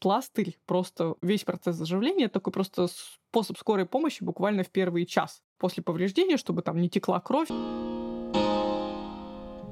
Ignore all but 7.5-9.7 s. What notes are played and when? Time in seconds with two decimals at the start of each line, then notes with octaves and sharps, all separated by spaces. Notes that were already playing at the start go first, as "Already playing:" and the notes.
Already playing: F3 A#3 D#4 G#4
8.34 F3 G#3 C4 D#4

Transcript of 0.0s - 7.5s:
пластырь, просто весь процесс заживления, такой просто способ скорой помощи буквально в первый час после повреждения, чтобы там не текла кровь